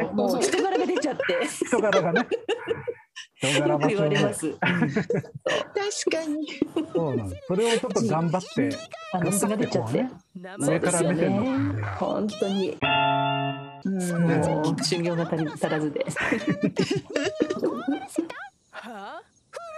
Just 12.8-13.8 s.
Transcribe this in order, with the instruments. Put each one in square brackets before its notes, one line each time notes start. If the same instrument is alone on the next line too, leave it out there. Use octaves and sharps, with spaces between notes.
[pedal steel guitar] C#3 E5 F5 A5